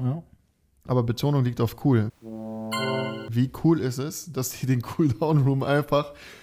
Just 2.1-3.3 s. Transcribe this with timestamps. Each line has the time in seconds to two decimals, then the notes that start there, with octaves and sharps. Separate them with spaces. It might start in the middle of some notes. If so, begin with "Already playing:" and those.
2.23 A2
2.72 C3 C6 F6 F#6